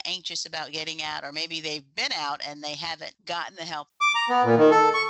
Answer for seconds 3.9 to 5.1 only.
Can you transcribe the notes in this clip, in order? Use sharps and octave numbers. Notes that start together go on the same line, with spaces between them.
D6
A#5
B3
A#2
D#3
A4
C#6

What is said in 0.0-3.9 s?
anxious about getting out or maybe they've been out and they haven't gotten the help